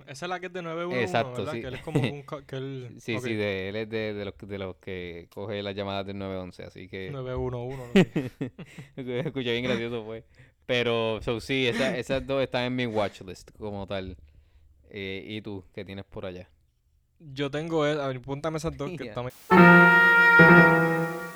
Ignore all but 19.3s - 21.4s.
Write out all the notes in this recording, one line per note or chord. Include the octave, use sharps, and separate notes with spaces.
F#3 A4
F3 A#4
E3
F3
E3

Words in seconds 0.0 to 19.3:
Esa es la que es de 911, Exacto, ¿verdad? sí. Que él es como un... Que él... Sí, sí, de, él es de, de los, de los que coge las llamadas del 911, así que 911, no escuché bien gracioso fue. Pero, so, sí, esa- esas dos están en mi watchlist como tal. Eh, ¿y tú, qué tienes por allá? Yo tengo... es- A ver, púntame esas dos, que estamos